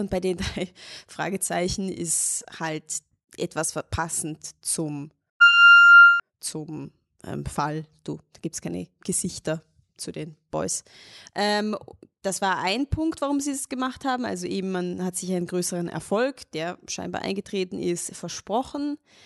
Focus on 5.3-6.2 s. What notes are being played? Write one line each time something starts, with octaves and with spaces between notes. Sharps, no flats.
F6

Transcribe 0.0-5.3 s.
Und bei den drei Fragezeichen ist halt etwas verpassend zum,